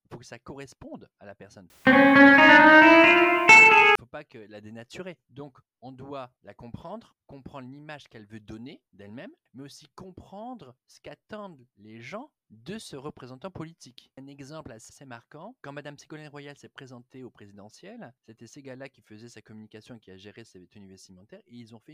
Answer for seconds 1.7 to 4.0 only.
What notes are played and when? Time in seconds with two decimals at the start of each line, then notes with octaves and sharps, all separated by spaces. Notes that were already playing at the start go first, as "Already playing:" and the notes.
1.87 C4
1.93 C#4
2.16 C#4
2.38 D#4
2.49 D4
2.60 D#4
2.82 E4
3.04 F4
3.49 A4
3.71 G#4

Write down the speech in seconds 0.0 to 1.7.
Il faut que ça corresponde à la personne.